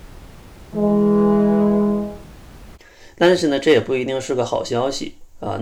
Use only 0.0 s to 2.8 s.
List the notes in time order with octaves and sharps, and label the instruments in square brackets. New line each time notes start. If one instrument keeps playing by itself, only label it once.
[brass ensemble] E3 G#3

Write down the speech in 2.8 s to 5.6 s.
但是呢，这也不一定是个好消息啊。